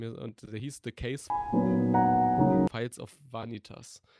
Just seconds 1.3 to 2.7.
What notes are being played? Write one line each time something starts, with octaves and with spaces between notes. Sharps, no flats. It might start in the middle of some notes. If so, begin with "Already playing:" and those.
Already playing: G#5 B5
A#2 F#3 B3 D#4
F#5 A#5
C#2 C#3 F#3 A#3 D#4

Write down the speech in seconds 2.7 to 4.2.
Files of Vanitas.